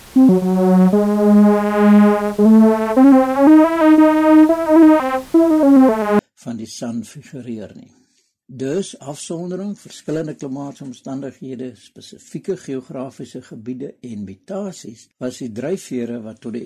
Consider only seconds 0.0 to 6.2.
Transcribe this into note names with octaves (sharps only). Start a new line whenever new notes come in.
C4
F#3
F#3
G#3
G#3
A3
C4
C#4
C4
C#4
D#4
E4
D#4
D#4
E4
D#4
E4
D#4
C4
E4
D#4
C#4
C4
A3
G#3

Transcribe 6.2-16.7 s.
van die San figureer nie. Dus afsondering, verskillende klimaatsomstandighede, spesifieke geografiese gebiede en mutasies was die dryfvere wat tot die